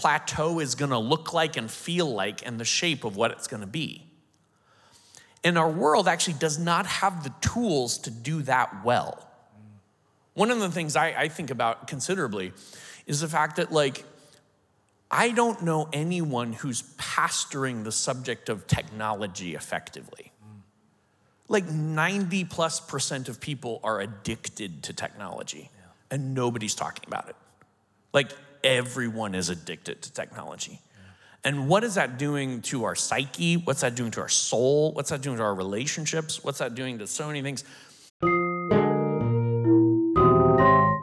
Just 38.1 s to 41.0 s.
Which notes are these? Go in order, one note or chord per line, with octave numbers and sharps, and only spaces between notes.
F3 D#6 C7
D3 F#3 G#3 A#4
A#2
E4
D#1 E2 C3 F#4 D#6
G#1 C#5 C6 A#6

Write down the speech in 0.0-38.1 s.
plateau is gonna look like and feel like and the shape of what it's gonna be. And our world actually does not have the tools to do that well. One of the things I, I think about considerably is the fact that, like, I don't know anyone who's pastoring the subject of technology effectively. Like 90 plus percent of people are addicted to technology, and nobody's talking about it. Like everyone is addicted to technology. And what is that doing to our psyche? What's that doing to our soul? What's that doing to our relationships? What's that doing to so many things?